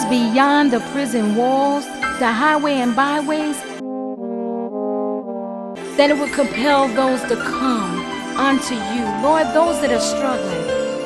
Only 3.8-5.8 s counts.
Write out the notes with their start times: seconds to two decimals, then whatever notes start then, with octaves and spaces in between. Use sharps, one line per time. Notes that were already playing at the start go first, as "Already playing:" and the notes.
Already playing: G#3 C4
4.15 G3 A#3
4.69 G#3 C4
5.22 G3 A#3